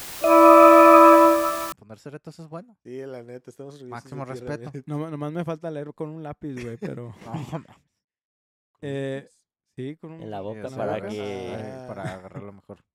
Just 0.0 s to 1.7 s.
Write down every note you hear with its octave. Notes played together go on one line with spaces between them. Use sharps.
E4 D5 E5 D#6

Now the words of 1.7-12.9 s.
Ponerse retos es bueno. Sí, la neta, estamos Máximo respeto. No, nomás me falta leer con un lápiz, güey, pero No, no. Eh, sí, con un En la boca Sí, para boca, que- eh, Para agarrarlo mejor.